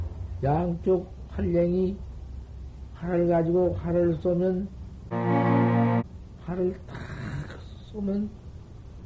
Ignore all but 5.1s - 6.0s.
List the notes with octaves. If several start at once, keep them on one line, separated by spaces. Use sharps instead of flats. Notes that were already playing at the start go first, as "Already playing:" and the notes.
Already playing: A#2 F3
C#4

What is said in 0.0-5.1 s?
양쪽 활량이 활을 가지고 활을 쏘면